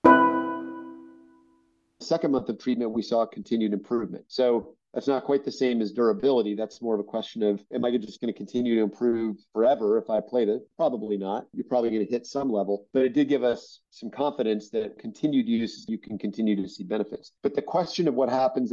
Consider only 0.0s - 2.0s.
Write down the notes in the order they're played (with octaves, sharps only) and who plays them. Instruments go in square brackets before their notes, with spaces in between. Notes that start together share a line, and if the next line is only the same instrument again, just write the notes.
[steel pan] C4 E4 B4